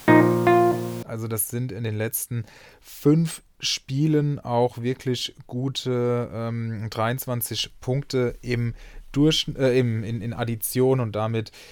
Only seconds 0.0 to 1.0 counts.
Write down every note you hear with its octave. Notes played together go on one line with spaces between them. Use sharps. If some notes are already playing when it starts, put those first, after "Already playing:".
A#2 F3 D#4
F4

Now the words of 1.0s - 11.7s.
Also das sind in den letzten fünf Spielen auch wirklich gute ähm, 23 Punkte im Durchschnitt, äh, im, in, in Addition und damit